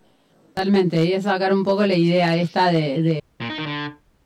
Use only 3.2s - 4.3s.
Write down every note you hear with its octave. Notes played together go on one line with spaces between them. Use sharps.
A#2
D#4
D#3
D3